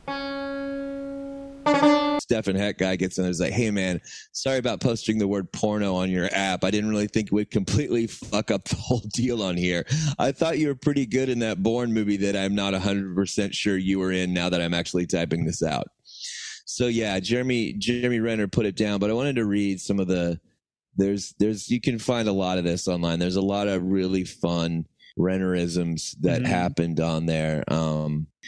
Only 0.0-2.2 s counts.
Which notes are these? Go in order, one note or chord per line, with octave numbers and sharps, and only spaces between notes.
C#4
D4
C#4
D4